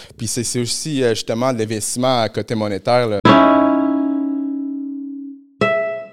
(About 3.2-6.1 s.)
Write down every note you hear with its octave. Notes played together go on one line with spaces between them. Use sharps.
C#4 D#4 E4
E5